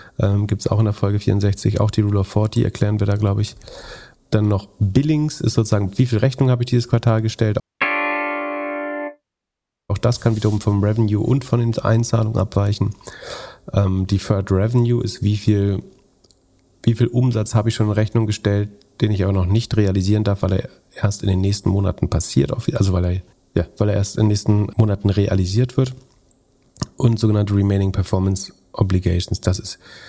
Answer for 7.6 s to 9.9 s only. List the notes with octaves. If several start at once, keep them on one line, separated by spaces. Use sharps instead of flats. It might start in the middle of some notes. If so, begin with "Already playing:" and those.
D4 F4 G4 A4 C#5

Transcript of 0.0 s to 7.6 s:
ähm, gibt es auch in der Folge 64. Auch die Rule of 40 erklären wir da, glaube ich. Dann noch Billings ist sozusagen, wie viel Rechnung habe ich dieses Quartal gestellt.